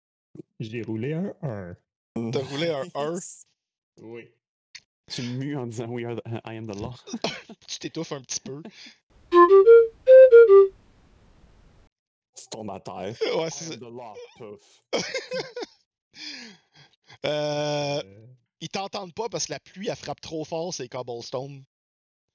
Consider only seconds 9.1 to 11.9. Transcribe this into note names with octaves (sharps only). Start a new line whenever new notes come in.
F4
G4
A#4
C5
A#4
G4